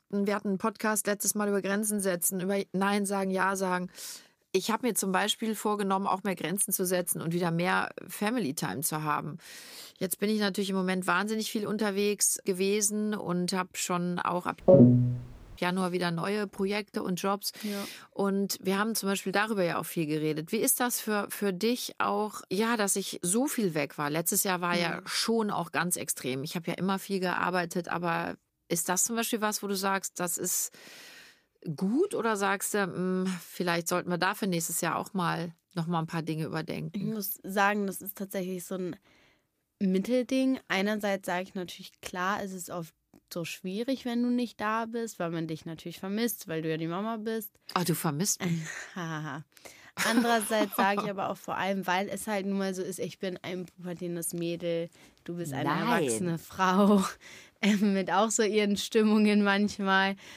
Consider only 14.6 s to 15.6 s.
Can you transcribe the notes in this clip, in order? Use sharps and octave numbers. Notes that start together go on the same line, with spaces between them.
F#3
C#3
B2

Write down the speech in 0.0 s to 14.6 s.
Wir hatten einen Podcast letztes Mal über Grenzen setzen, über Nein sagen, Ja sagen. Ich habe mir zum Beispiel vorgenommen, auch mehr Grenzen zu setzen und wieder mehr Family Time zu haben. Jetzt bin ich natürlich im Moment wahnsinnig viel unterwegs gewesen und habe schon auch ab